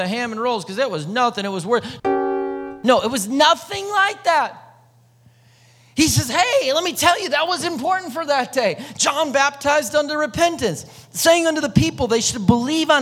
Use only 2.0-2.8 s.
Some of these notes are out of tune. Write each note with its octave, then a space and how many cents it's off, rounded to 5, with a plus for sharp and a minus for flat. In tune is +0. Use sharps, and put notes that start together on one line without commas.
C#4 +0 G4 -25 A#4 +0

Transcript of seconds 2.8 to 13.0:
No, it was nothing like that. He says, Hey, let me tell you, that was important for that day. John baptized unto repentance, saying unto the people they should believe on